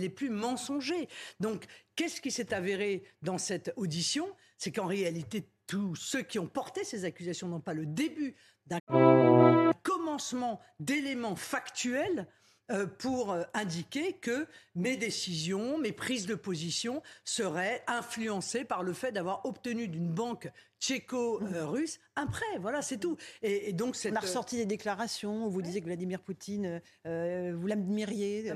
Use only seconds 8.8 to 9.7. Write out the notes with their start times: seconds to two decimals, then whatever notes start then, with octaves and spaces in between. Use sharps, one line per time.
8.92 C3 E4
9.23 B2
9.38 E4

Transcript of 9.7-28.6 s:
commencement d'éléments factuels pour euh, indiquer que mes décisions, mes prises de position seraient influencées par le fait d'avoir obtenu d'une banque tchéco-russe un prêt. Voilà, c'est tout. Et, donc cette... On a ressorti des déclarations où vous disiez que Vladimir Poutine, euh, vous l'admiriez, en